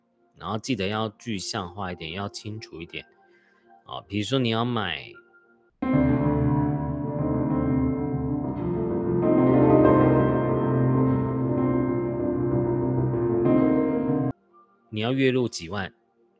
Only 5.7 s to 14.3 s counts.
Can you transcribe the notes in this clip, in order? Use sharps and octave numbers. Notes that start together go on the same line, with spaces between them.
C4
D2 D4
A3
D2
D3
D3
D2
D3
A3 D4
D2 C4 D#4
A3 D4
D2 C4
D2 C4
A3
D3
D2
D3
C2
F3
A3
C2
F3
A3 C4 D#4
C3 C4 D#4
G4
A3 D4 F4
A4
C2 D#4 G4
C2 A4 C5
A3 G4 A#4
C2
C2
A3
C3
A3
C2 C4
C2
C2
A#2
D4
C2 C4
C2
A#2
A#2
C2 D4
A#2
C2
C2
C2
C2
A#2
A3
D3 C4 D#4
A#3
A#3
A#3
D3